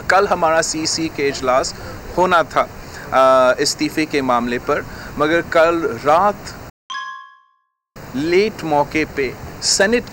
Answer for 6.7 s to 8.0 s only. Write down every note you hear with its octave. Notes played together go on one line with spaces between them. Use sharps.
C6 C#6 G#6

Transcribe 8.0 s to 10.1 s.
لیٹ موقع پہ سینٹ